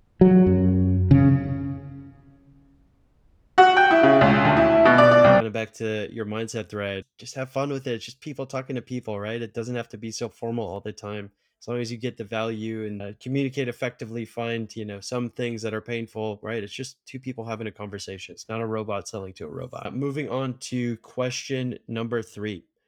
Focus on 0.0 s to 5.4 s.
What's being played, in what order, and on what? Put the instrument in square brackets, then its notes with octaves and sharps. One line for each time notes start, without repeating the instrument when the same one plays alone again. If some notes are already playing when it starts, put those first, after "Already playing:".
[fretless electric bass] F#3
F#2
C#3
[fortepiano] F#4
G5
E4
C#3
C#2
D2
E4
B2
D5
D5
C2